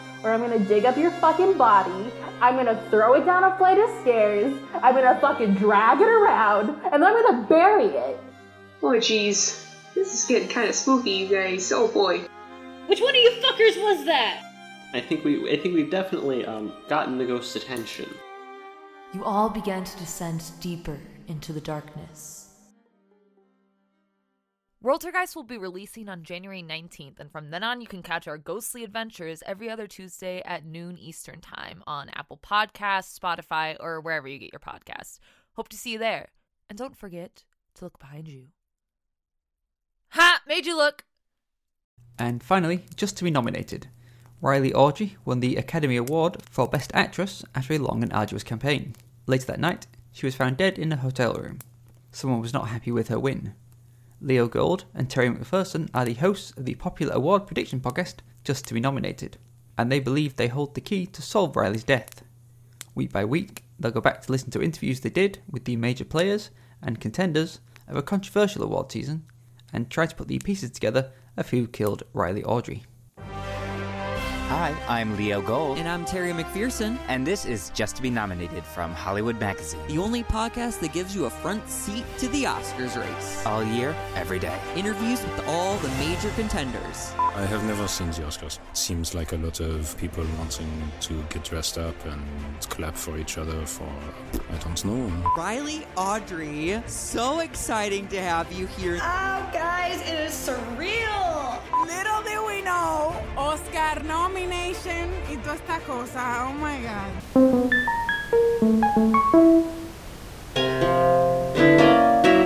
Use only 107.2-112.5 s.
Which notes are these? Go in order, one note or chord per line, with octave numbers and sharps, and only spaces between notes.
C4
B3
A6
A#5
G#6
A#4
A3
G#5
A3
C#6
E4
C3 A#4 G#5
F3
D3 B3 D4 E4
A#3 C#4 D5 D#5
F#3 E4 A#4 E5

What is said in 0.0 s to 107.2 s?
or I'm gonna dig up your fucking body. I'm gonna throw it down a flight of stairs. I'm gonna fucking drag it around, and then I'm gonna bury it. Oh jeez. This is getting kind of spooky, you guys. Oh boy. Which one of you fuckers was that? I think we I think we've definitely um, gotten the ghost's attention. You all began to descend deeper into the darkness. Roltergeist will be releasing on January 19th, and from then on, you can catch our ghostly adventures every other Tuesday at noon Eastern Time on Apple Podcasts, Spotify, or wherever you get your podcasts. Hope to see you there. And don't forget to look behind you. Ha! Made you look! And finally, just to be nominated, Riley Audrey won the Academy Award for Best Actress after a long and arduous campaign. Later that night, she was found dead in a hotel room. Someone was not happy with her win. Leo Gold and Terry McPherson are the hosts of the popular award prediction podcast Just to Be Nominated, and they believe they hold the key to solve Riley's death. Week by week, they'll go back to listen to interviews they did with the major players and contenders of a controversial award season and try to put the pieces together of who killed Riley Audrey. Hi, I'm Leo Gold. And I'm Terry McPherson. And this is Just to Be Nominated from Hollywood Magazine. The only podcast that gives you a front seat to the Oscars race. All year, every day. Interviews with all the major contenders. I have never seen the Oscars. Seems like a lot of people wanting to get dressed up and clap for each other for, I don't know. Riley Audrey, so exciting to have you here. Oh, guys, it is surreal. Little do we know, Oscar nomination y toda esta cosa. Oh my god.